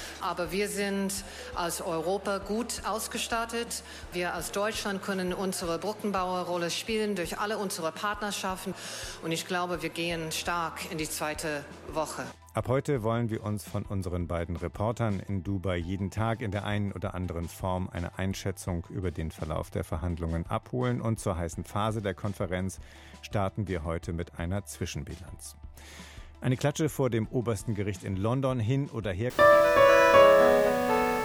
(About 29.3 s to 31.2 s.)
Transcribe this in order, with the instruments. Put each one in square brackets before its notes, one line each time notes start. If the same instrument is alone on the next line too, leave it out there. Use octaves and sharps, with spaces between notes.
[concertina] E4 [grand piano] D5
[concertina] B4
[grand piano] C#5
[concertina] E4
[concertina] G#3 [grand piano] C#5
[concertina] B3
B3
A4